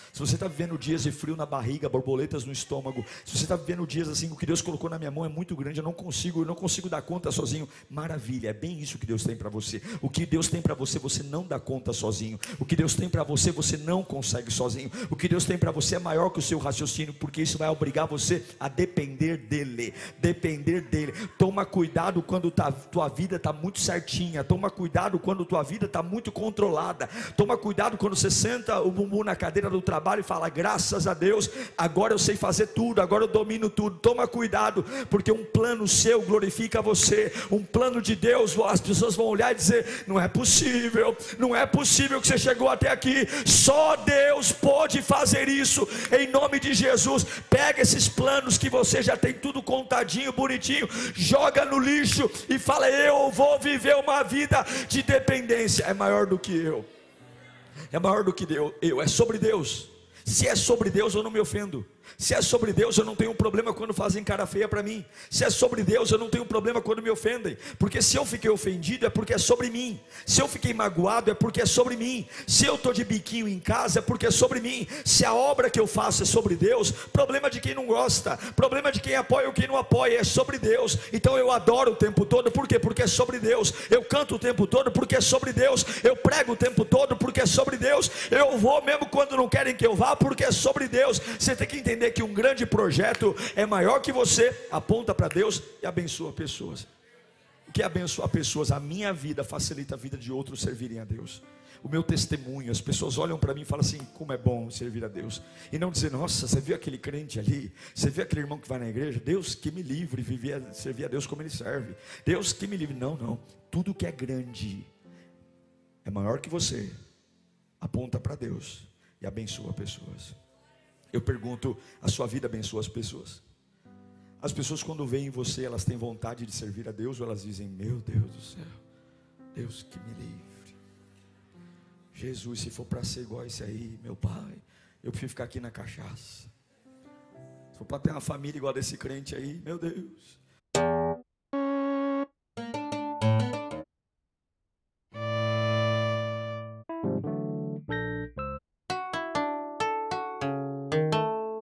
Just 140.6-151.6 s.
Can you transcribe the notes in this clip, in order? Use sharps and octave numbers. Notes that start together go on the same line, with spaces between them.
E2
C#4
A#3
D4
D4
A2
B3
D4
D#2
A2 D5
E4
G#2 C3 D#3 F3 G3
D3 E3 F#3 A3
A#1 D4 A4 G6 A#6
C#2 C5 E6
F#4
E4
D4
A4
F#4
C#3
D#3
A3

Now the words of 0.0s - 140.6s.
Se você está vivendo dias de frio na barriga, borboletas no estômago, se você está vivendo dias assim, o que Deus colocou na minha mão é muito grande, eu não consigo, eu não consigo dar conta sozinho. Maravilha, é bem isso que Deus tem para você. O que Deus tem para você, você não dá conta sozinho. O que Deus tem para você, você não consegue sozinho. O que Deus tem para você é maior que o seu raciocínio, porque isso vai obrigar você a depender dele, depender dele. Toma cuidado quando tá, tua vida está muito certinha. Toma cuidado quando tua vida está muito controlada. Toma cuidado quando você senta o bumbum na cadeira do trabalho e fala: graças a Deus, agora eu sei fazer tudo, agora eu domino tudo. Toma cuidado, porque um plano seu glorifica você. Um plano de Deus, as pessoas vão olhar e dizer: não é possível, não é possível que você chegou até aqui. Só Deus pode fazer isso. Em nome de Jesus, Pega esses planos que você já tem tudo contadinho, bonitinho, joga no lixo e fala: Eu vou viver uma vida de dependência. É maior do que eu. É maior do que eu. É sobre Deus. Se é sobre Deus, eu não me ofendo. Se é sobre Deus, eu não tenho problema quando fazem cara feia para mim. Se é sobre Deus, eu não tenho problema quando me ofendem. Porque se eu fiquei ofendido, é porque é sobre mim. Se eu fiquei magoado, é porque é sobre mim. Se eu estou de biquinho em casa, é porque é sobre mim. Se a obra que eu faço é sobre Deus, problema de quem não gosta, problema de quem apoia ou quem não apoia, é sobre Deus. Então eu adoro o tempo todo, por quê? Porque é sobre Deus. Eu canto o tempo todo, porque é sobre Deus. Eu prego o tempo todo, porque é sobre Deus. Eu vou mesmo quando não querem que eu vá, porque é sobre Deus. Você tem que entender entender que um grande projeto é maior que você, aponta para Deus e abençoa pessoas. O que abençoar pessoas? A minha vida facilita a vida de outros servirem a Deus. O meu testemunho, as pessoas olham para mim e falam assim: como é bom servir a Deus. E não dizer, nossa, você viu aquele crente ali? Você viu aquele irmão que vai na igreja? Deus que me livre, viver, servir a Deus como ele serve. Deus que me livre. Não, não. Tudo que é grande é maior que você. Aponta para Deus e abençoa pessoas. Eu pergunto: a sua vida abençoa as pessoas? As pessoas, quando veem você, elas têm vontade de servir a Deus ou elas dizem: Meu Deus do céu, Deus que me livre. Jesus, se for para ser igual a esse aí, meu pai, eu prefiro ficar aqui na cachaça. Se for para ter uma família igual a desse crente aí, meu Deus,